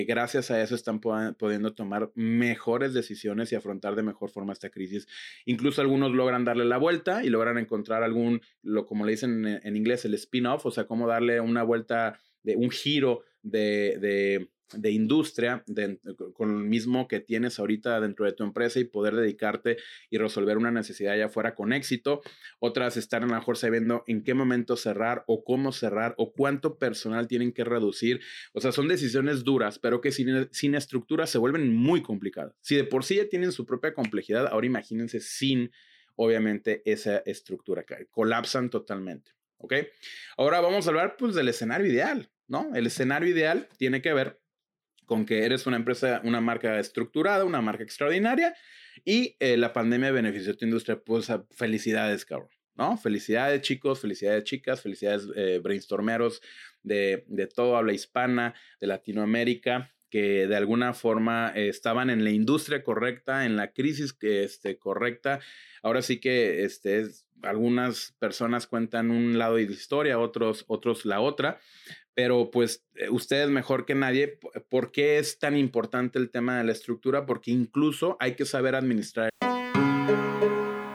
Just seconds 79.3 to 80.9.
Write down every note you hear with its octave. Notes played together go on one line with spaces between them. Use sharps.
B3
C#3
G#3
G#3